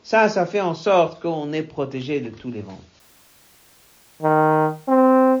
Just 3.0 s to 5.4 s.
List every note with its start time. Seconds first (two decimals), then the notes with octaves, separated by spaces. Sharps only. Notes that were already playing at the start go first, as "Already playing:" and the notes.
4.22 D#3
4.88 C4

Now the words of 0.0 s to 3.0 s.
Ça, ça fait en sorte qu'on est protégé de tous les vents.